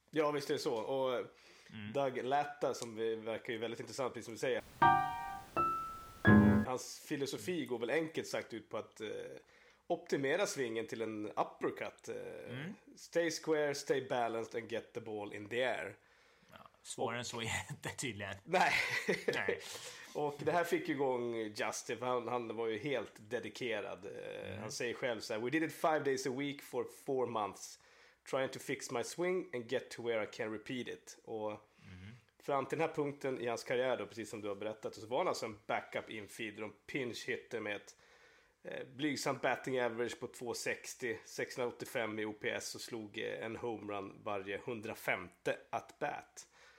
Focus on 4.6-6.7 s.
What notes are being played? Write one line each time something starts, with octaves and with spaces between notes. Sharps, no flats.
F#5 G5 A#5 D6 G6
E6
F1 G#2 G#6